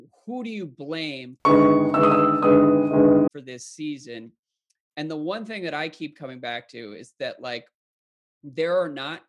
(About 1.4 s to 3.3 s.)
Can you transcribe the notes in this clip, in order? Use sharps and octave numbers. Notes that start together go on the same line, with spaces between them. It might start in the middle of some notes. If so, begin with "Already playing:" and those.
G1 G2 D#3 G#3 B3 C#6
G1 G2 D#3 G#3 B3 E6
D#6
E6
G1 G2 D#3 G#3 B3 D#6
G1 G2 D#3 G#3 B3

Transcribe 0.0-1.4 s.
who do you blame